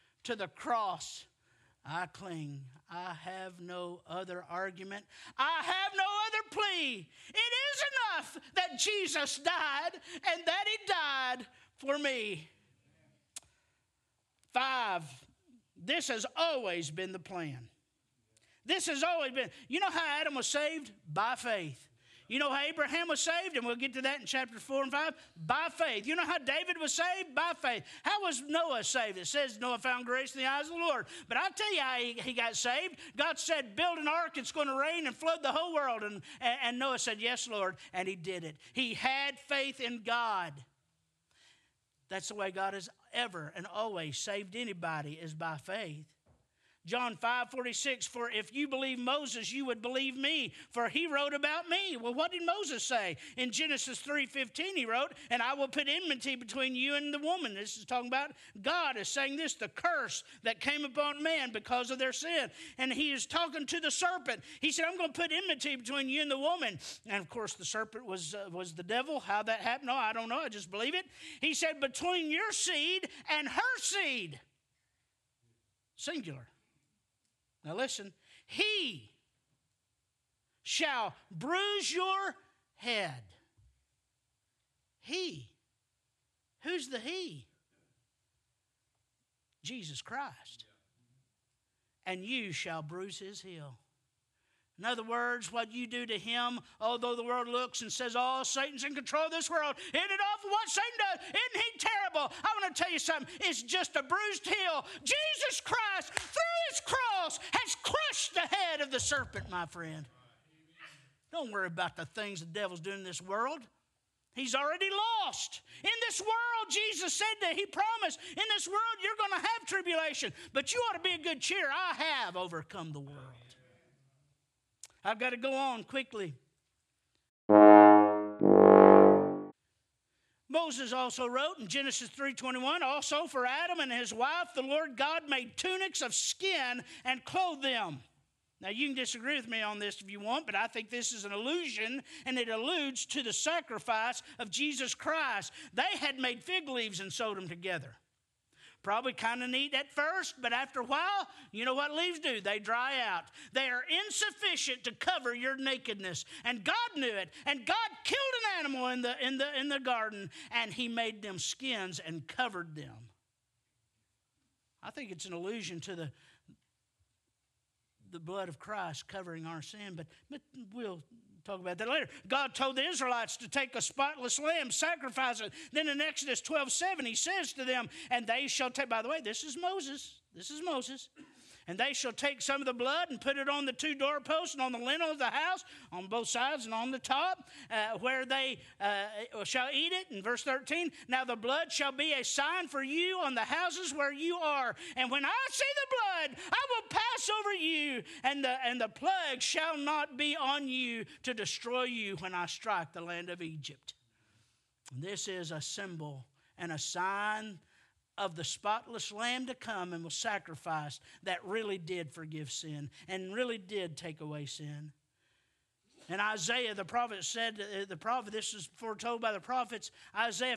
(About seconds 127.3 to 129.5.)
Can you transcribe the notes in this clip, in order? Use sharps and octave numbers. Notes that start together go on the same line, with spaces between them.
G#2
G1